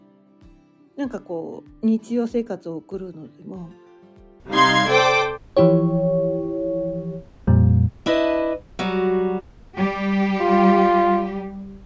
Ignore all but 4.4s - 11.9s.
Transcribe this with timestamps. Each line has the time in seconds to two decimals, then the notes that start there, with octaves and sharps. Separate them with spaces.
4.50 C3 G3 D#4 F5 C6 G#6
4.90 A4 C5 D5 G5 D6
5.57 E3 F3 E4 G4 C#5
7.47 F2 A#2 G3
8.06 D4 E4 B4 D#5
8.79 F#3 G3 F#4
9.78 G3 G4
10.41 F4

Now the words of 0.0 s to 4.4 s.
なんかこう日常生活を送るのでも、